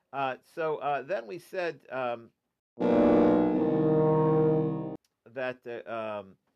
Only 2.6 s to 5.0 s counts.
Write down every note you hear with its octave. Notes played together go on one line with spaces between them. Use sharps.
B1 A#2
C2 D#3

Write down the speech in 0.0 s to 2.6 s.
Uh, so uh, then we said um,